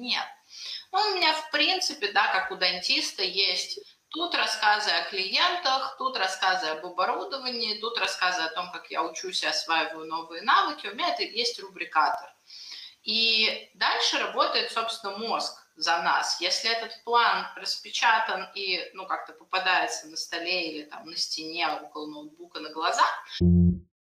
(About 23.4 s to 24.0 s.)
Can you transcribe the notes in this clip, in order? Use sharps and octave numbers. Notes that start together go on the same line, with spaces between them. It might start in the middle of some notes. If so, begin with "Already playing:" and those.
F2 F3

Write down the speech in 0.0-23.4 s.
Нет. Ну, у меня, в принципе, да, как у дантиста, есть Тут рассказы о клиентах, тут рассказы об оборудовании, тут рассказы о том, как я учусь и осваиваю новые навыки. У меня это есть рубрикатор. И дальше работает, собственно, мозг за нас. Если этот план распечатан и, ну, как-то попадается на столе или там на стене, около ноутбука, на глаза,